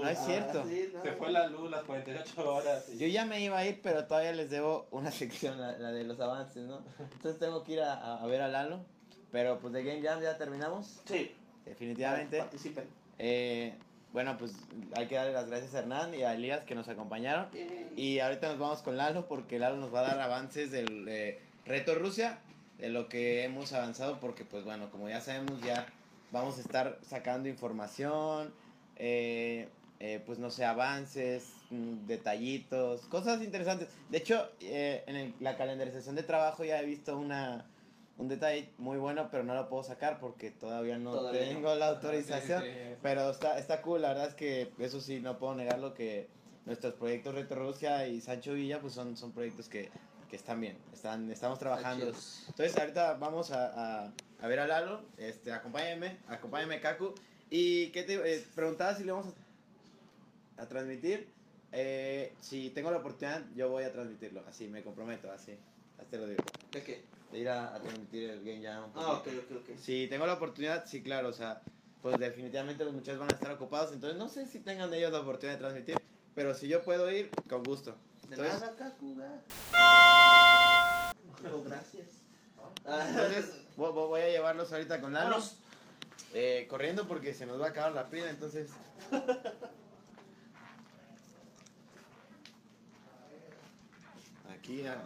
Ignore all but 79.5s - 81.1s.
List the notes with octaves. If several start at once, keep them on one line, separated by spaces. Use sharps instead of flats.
F5 C6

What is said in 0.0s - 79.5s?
No es cierto. Ah, sí, no. Se fue la luz las 48 horas. y- Yo ya me iba a ir, pero todavía les debo una sección, la, la de los avances, ¿no? Entonces tengo que ir a, a- a ver a Lalo. Pero pues de Game Jam ya terminamos, Sí, definitivamente. participen. Eh, bueno, pues hay que darle las gracias a Hernán y a Elías que nos acompañaron. Y ahorita nos vamos con Lalo porque Lalo nos va a dar avances del eh, reto Rusia, de lo que hemos avanzado, porque pues bueno, como ya sabemos, ya vamos a estar sacando información, eh, eh, pues no sé, avances, mm, detallitos, cosas interesantes. De hecho, eh, en el- la calendarización de trabajo ya he visto una... Un detalle muy bueno, pero no lo puedo sacar porque todavía no Todavía no. tengo la autorización. Sí, sí, sí. Pero está, está cool, la verdad es que eso sí, no puedo negarlo que nuestros proyectos Retro Rusia y Sancho Villa pues son, son proyectos que, que están bien, están, estamos trabajando. Entonces ahorita vamos a, a, a ver a Lalo, este, acompáñenme, acompáñenme Kaku. Y que te eh, preguntaba si le vamos a, a transmitir. Eh, si tengo la oportunidad, yo voy a transmitirlo, así me comprometo, así, así te lo digo. ¿De qué? De ir a, a transmitir el Game Jam. Ah, ok, ok, ok. Si tengo la oportunidad, sí, claro, o sea, pues definitivamente los muchachos van a estar ocupados, entonces no sé si tengan ellos la oportunidad de transmitir, pero si yo puedo ir, con gusto. De Entonces- nada, Kaku.